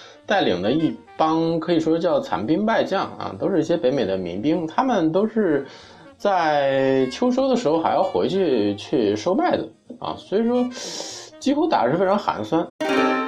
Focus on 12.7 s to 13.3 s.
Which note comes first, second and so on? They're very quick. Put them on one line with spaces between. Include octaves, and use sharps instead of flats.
D#4 G4 C#4 C4 A4